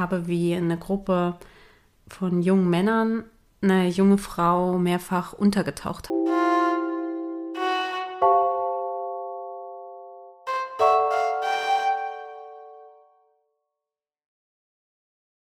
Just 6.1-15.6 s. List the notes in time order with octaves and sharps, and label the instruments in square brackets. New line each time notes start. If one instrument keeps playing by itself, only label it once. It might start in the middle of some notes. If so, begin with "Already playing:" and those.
Already playing: [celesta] E4 G4 C5 E5 G5
[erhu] F4
F#4
[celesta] G4 C5 F5 A5 C#6
[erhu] C5
[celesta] A4 D5 F#5 A#5 C#6 [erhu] E5
[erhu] F5
G5